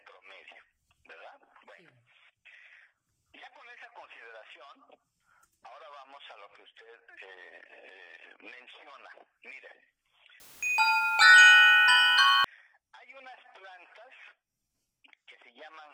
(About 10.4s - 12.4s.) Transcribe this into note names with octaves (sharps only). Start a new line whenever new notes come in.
D#7
A5 F6
G#5 E6 F#6 A6 A#6
D#7 F#7 G7
B5 A6 F#7 G7
C#6 G6 A6